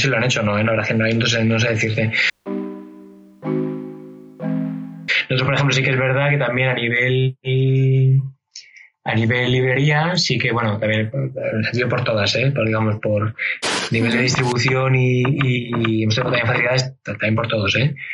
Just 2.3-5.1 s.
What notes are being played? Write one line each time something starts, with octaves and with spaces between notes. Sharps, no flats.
G3 B3 D#4 G4
D#3 G#3 C4 D#4 F#4
E3 G#3 C4